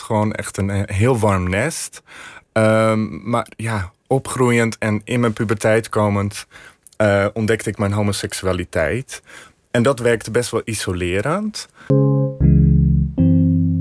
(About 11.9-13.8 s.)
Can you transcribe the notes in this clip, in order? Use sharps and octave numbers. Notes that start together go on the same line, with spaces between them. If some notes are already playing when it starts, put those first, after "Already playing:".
Already playing: C#3 G#3 C#4 G#4 C5
C#2 C#3 E3 G#3
F#2 E3 C4